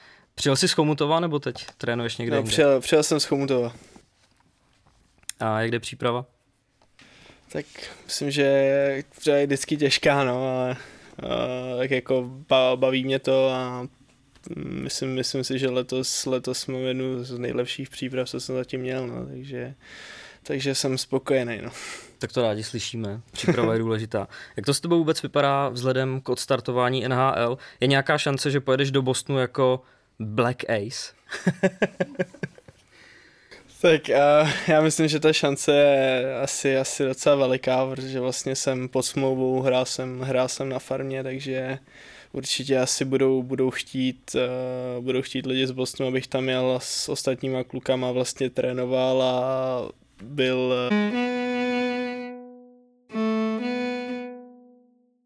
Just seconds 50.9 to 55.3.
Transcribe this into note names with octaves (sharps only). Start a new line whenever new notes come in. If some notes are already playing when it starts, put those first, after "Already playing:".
Already playing: G#3
B3
A3
B3